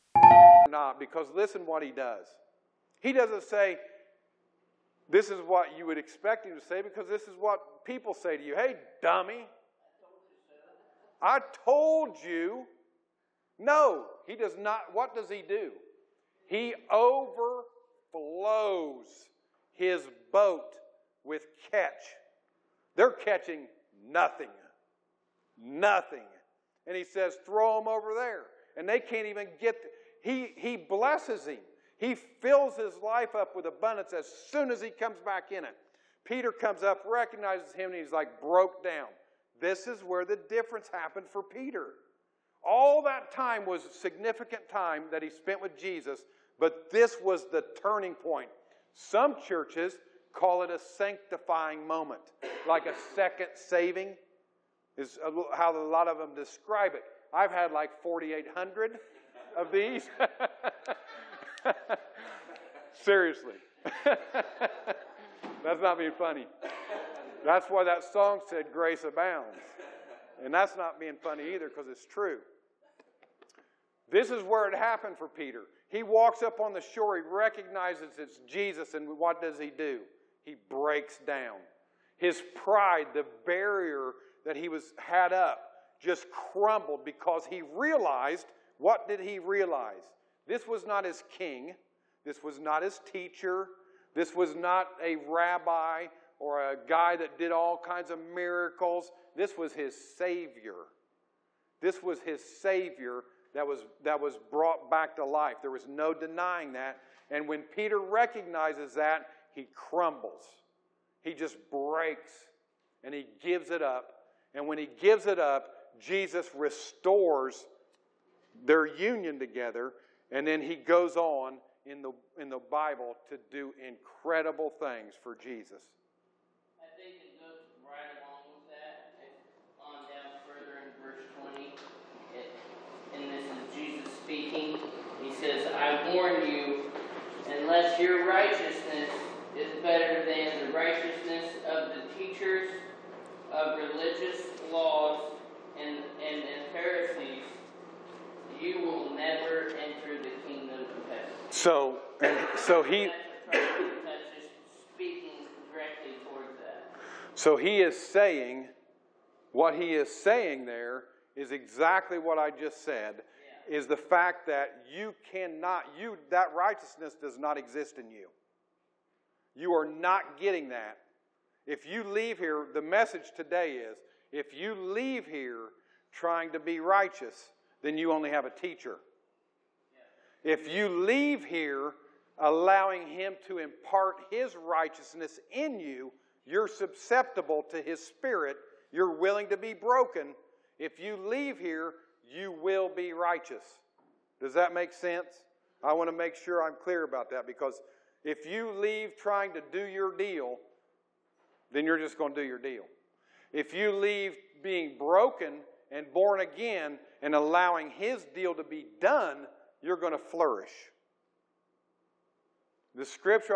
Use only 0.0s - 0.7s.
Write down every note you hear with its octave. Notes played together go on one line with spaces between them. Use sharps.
G#5
A5
F5